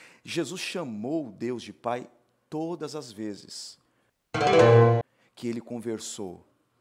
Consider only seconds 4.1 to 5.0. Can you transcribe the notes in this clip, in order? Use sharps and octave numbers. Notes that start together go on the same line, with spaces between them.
D#3
D3
G3
E3
A#2